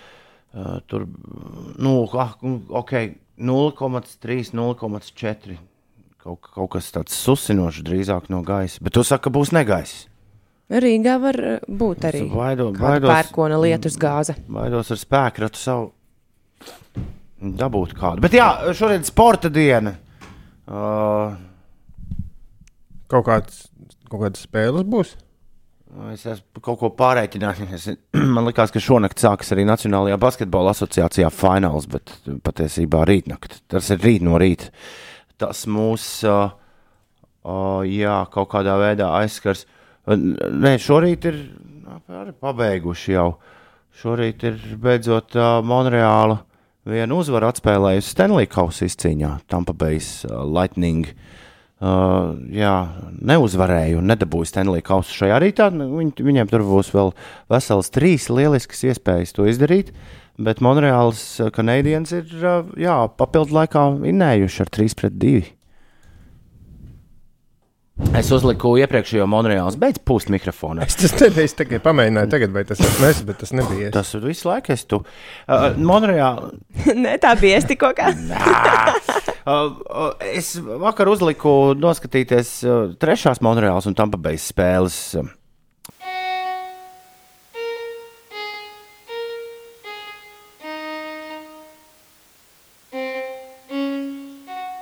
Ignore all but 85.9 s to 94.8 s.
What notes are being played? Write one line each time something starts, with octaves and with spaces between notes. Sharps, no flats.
F#4
A#4
G#4
A#4
G#4
D#4
C4
C#4
F#4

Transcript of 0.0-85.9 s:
Uh, tur, nu, ah, nu, ok, 0,3, 0,4. Kaut, kaut kas tāds susinošs drīzāk no gaisa. Bet tu saki, ka būs negaiss. Rīgā var būt arī Baido, baidos, pērkona lietus gāze. baidos ar spēku ratu savu dabūt kādu. Bet jā, šodien sporta diena. Uh, Kaut, kāds, kaut kādas spēles būs. es esmu kaut ko pārreķinājis. Man liekas, ka šonakt sākas arī Nacionālajā basketbola asociācijā fināls, bet patiesībā rītnakt. Tas ir rīt no rīta. Tas mūs uh, uh, jā, kaut kādā veidā aizskars. Nē, šorīt ir arī pabeiguši jau. Šorīt ir beidzot uh, Monreāla vienu uzvaru atspēlējusi Stanley Kausa izcīņā. Tampa Bay's uh, Lightning. Uh, jā, neuzvarēja un nedabūja Stanley Kausu šajā rītā. Nu, Viņ, viņiem tur būs vēl vesels trīs lieliskas iespējas to izdarīt. Bet Monreāls kanādiens ir uh, papildu laikā vinnējuši ar 3 pret 2. Es uzliku iepriekšējo Monreāls, beidz pūst mikrofonu. Es tas nebiju, es tikai pamēģināju, tagad, vai tas esmu es, bet tas nebija. es. Tas ir visu laiku, es tu. Uh, Monreāla. Nē, tā bija es tikko kā. Uh, uh, es vakar uzliku noskatīties uh, trešās Monreāls un Tampa Bay spēles uh,